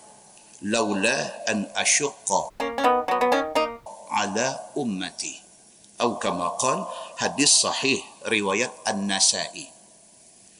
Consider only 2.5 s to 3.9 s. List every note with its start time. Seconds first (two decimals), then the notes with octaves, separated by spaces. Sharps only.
2.60 A#3 C#4
2.78 C#4
2.84 D#3 B3
3.08 F#3 B3
3.21 B3
3.32 D#3 C#4
3.55 A#3 D#4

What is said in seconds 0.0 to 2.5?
لولا أن أشق